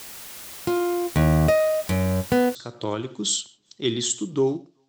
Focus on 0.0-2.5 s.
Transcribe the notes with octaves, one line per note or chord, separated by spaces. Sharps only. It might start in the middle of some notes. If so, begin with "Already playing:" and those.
F4
D#2
D#5
F#2
B3